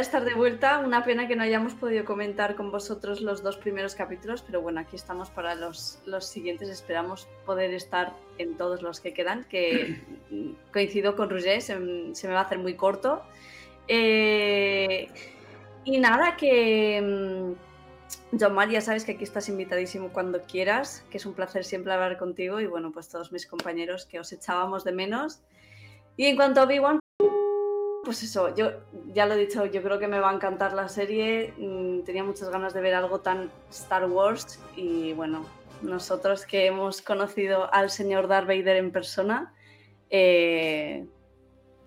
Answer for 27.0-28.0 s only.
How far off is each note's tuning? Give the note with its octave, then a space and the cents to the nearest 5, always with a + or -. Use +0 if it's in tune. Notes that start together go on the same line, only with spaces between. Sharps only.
G#4 -30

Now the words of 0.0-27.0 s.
estar de vuelta. Una pena que no hayamos podido comentar con vosotros los dos primeros capítulos, pero bueno, aquí estamos para los, los siguientes. Esperamos poder estar en todos los que quedan, que coincido con Roger, se, se me va a hacer muy corto. Eh, y nada, que mm, John Mar, ya sabes que aquí estás invitadísimo cuando quieras, que es un placer siempre hablar contigo y bueno, pues todos mis compañeros que os echábamos de menos. Y en cuanto a Obi-Wan,